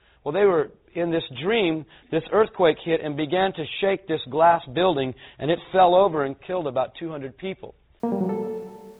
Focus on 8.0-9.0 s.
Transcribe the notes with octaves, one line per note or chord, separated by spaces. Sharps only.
A#3
G3
F#3
A4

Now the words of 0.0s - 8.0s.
Well, they were in this dream, this earthquake hit and began to shake this glass building, and it fell over and killed about 200 people.